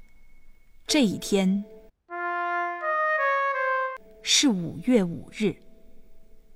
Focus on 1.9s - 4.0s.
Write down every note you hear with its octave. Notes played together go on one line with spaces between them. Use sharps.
F4
D#5
C#5
C5